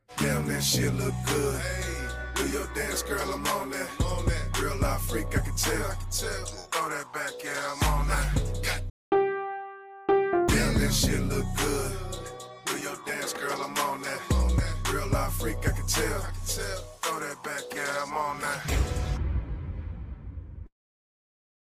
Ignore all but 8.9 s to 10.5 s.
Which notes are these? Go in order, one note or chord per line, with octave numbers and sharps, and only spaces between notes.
G4
G4
F4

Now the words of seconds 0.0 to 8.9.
Damn, that shit look good. Hey, do your dance, girl, I'm on that. On that. Real life freak, I can tell. I can tell. Throw that back, yeah, I'm on that.